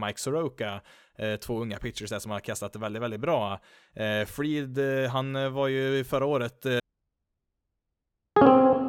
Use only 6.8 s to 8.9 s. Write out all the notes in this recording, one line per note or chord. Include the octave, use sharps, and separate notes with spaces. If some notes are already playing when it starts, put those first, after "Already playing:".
G#4
C#4
C4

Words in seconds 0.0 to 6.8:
Mike Soroka två unga pitchers där som har kastat väldigt, väldigt bra. Fried, han var ju förra året